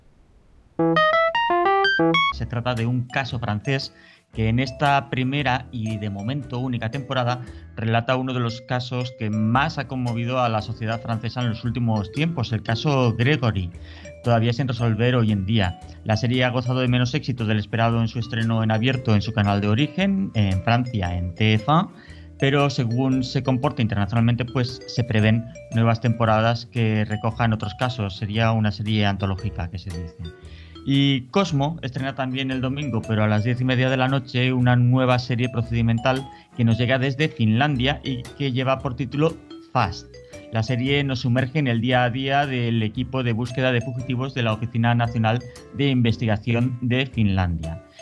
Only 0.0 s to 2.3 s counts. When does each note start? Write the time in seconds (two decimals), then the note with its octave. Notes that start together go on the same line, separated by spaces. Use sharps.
0.79 E3
0.96 D#5
1.13 E5
1.35 A#5
1.50 F4
1.65 G4
1.84 G6
1.99 E3
2.14 C#6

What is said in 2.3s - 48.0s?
Se trata de un caso francés que en esta primera y de momento única temporada relata uno de los casos que más ha conmovido a la sociedad francesa en los últimos tiempos, el caso Gregory, todavía sin resolver hoy en día. La serie ha gozado de menos éxito del esperado en su estreno en abierto en su canal de origen, en Francia, en TF1, pero según se comporta internacionalmente, pues se prevén nuevas temporadas que recojan otros casos. Sería una serie antológica que se dice. Y Cosmo estrena también el domingo, pero a las diez y media de la noche, una nueva serie procedimental que nos llega desde Finlandia y que lleva por título Fast. La serie nos sumerge en el día a día del equipo de búsqueda de fugitivos de la Oficina Nacional de Investigación de Finlandia.